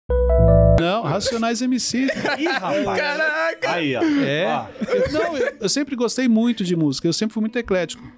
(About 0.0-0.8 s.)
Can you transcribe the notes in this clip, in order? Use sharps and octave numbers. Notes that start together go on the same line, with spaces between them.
B1 B4
E5
A2 E3
D5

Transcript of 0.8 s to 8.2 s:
Não, Racionais MC. Ih, rapaz. Caraca! Aí, ó. É. Ó, Eu- Não, eu, eu sempre gostei muito de música, eu sempre fui muito eclético.